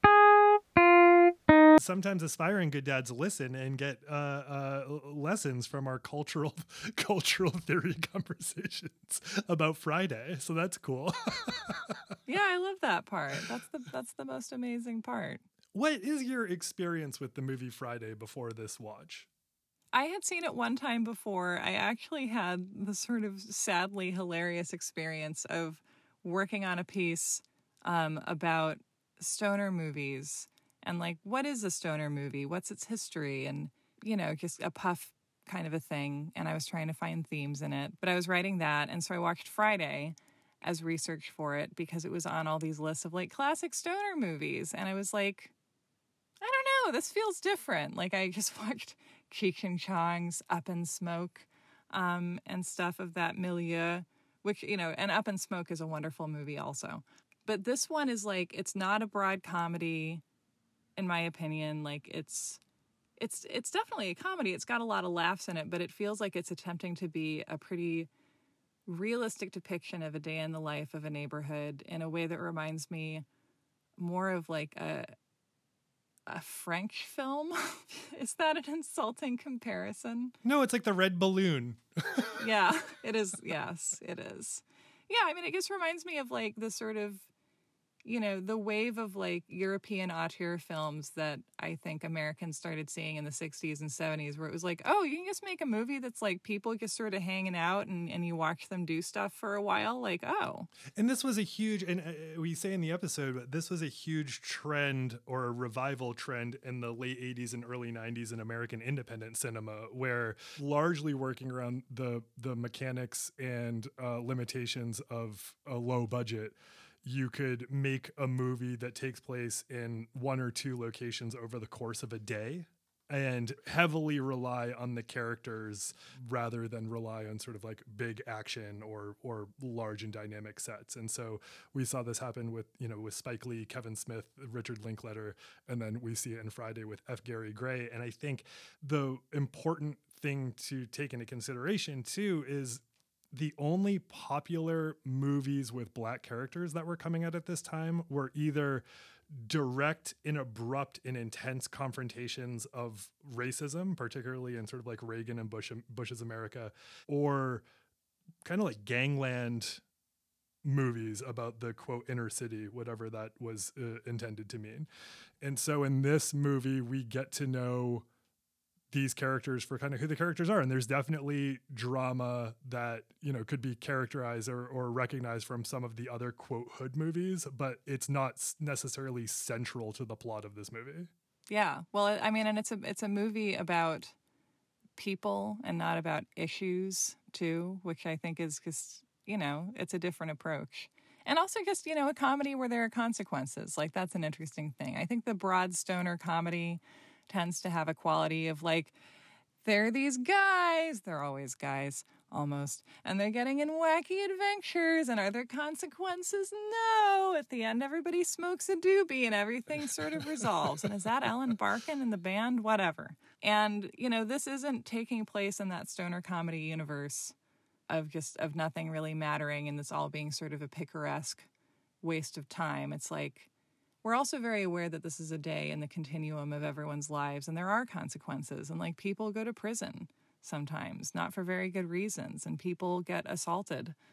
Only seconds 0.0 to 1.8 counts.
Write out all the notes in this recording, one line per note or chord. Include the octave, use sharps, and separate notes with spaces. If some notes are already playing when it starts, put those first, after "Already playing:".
G#4
F4
D#4